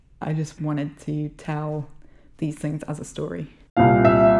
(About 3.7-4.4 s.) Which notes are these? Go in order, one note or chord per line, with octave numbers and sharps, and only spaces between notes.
C2 A#2 F5
E5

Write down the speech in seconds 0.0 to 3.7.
I just wanted to tell these things as a story